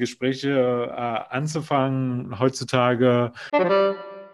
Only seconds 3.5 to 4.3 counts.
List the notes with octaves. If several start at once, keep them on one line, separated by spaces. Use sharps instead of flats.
D4
F#3
F3
G3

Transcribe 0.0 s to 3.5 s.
Gespräche äh, anzufangen. Heutzutage